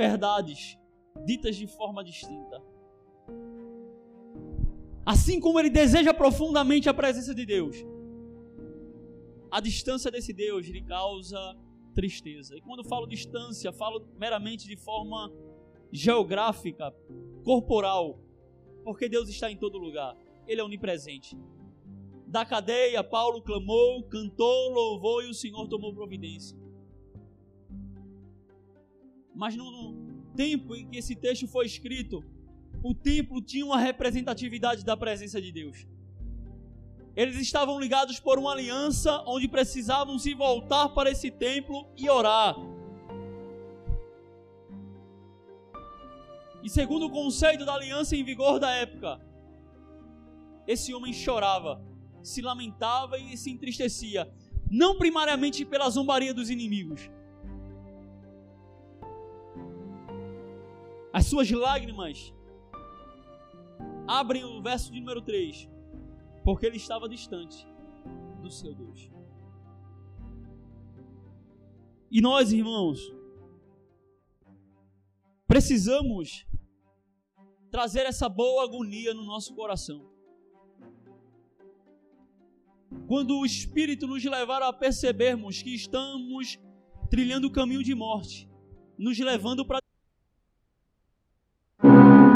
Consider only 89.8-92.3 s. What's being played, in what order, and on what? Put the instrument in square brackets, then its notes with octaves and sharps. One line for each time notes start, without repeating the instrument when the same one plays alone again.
[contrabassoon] C#2 [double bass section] C3 G#3 B3